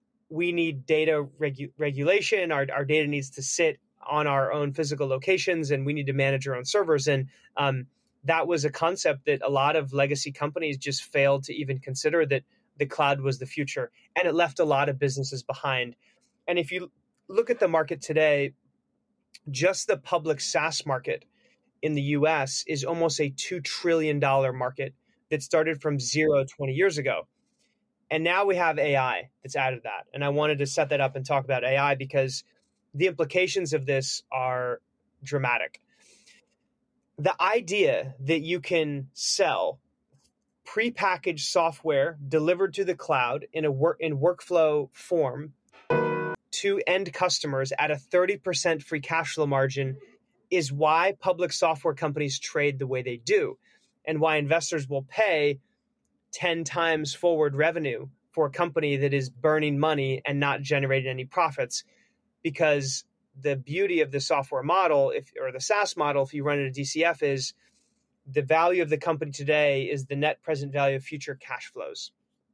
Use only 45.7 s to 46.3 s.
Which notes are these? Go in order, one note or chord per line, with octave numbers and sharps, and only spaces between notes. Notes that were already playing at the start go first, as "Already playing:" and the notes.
D#3 F#3 A#3 B4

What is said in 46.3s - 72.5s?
to end customers at a 30% free cash flow margin is why public software companies trade the way they do and why investors will pay 10 times forward revenue for a company that is burning money and not generating any profits because the beauty of the software model if or the SaaS model if you run it a DCF is the value of the company today is the net present value of future cash flows.